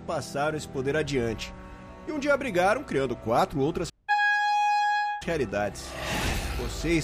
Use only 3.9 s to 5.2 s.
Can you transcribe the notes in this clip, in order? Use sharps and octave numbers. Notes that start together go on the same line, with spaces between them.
G#5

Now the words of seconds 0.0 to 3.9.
passaram esse poder adiante. E um dia brigaram, criando quatro outras